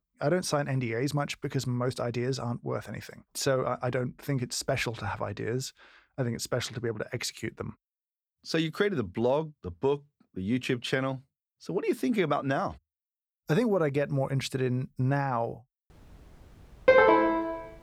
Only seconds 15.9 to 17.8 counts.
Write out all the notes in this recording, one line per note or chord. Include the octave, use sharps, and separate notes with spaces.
C5
A4
E4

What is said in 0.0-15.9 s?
I don't sign NDAs much because most ideas aren't worth anything. So I, I don't think it's special to have ideas. I think it's special to be able to execute them. So you created the blog, the book, the YouTube channel. So what are you thinking about now? I think what I get more interested in now